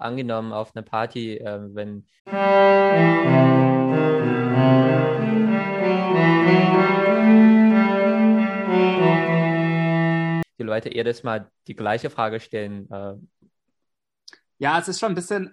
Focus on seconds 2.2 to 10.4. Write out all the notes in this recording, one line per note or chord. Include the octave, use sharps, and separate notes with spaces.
G3
E3
C3
D#3
B2
C3
D#3
A3
G3
F#3
E3
F#3
G3
A3
G3
A3
G3
F#3
E3
E3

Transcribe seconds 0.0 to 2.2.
angenommen auf einer Party, äh, wenn